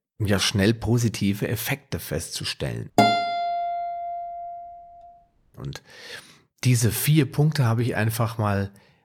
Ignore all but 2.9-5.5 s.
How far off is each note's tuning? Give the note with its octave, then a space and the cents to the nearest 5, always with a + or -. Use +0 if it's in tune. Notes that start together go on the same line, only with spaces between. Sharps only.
F5 -10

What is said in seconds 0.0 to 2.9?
ja schnell positive Effekte festzustellen.